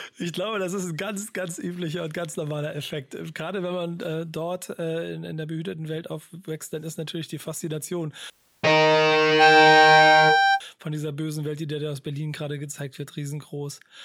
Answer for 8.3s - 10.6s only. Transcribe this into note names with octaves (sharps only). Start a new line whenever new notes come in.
A#4 D#5
G5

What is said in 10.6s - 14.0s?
von dieser bösen Welt, die dir aus Berlin gerade gezeigt wird, riesengroß.